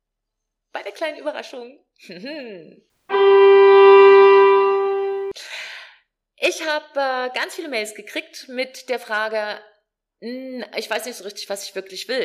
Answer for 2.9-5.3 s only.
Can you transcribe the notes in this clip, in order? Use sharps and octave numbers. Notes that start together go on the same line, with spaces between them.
G4 B5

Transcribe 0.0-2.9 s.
bei der kleinen Überraschung.